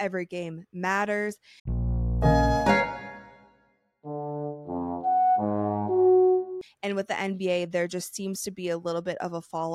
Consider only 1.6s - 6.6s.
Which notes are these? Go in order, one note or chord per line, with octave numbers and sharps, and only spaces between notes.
A#1
C#3 A#3 D#5 G#5
B4 C#5 F5 A#5
D3
F2
F#5
G#2
F#4